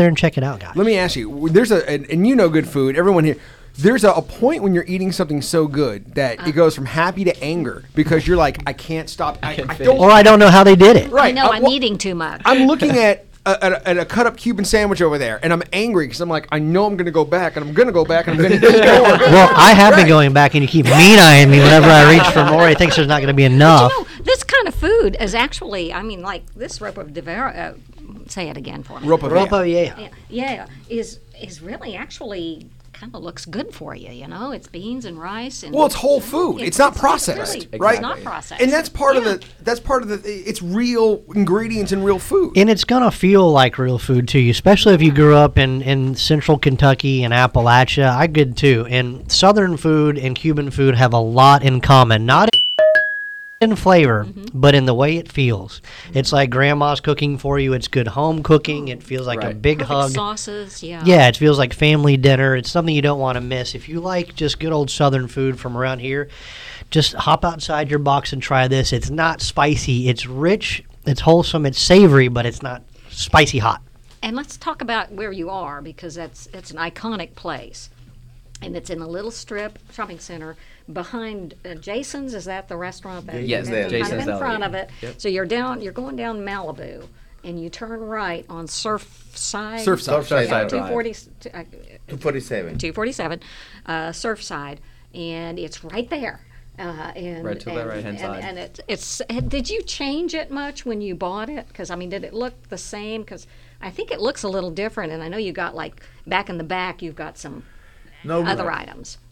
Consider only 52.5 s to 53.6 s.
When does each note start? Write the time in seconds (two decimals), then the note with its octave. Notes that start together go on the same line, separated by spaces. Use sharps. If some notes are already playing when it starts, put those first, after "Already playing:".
52.53 F#7
52.79 D#5
52.95 G#6